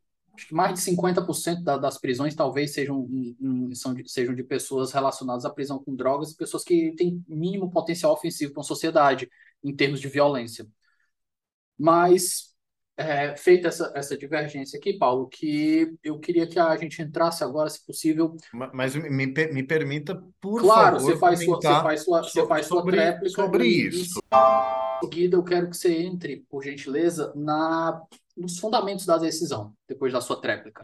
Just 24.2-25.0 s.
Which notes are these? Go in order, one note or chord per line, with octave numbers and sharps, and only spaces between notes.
E5 G5 A5 C6 D6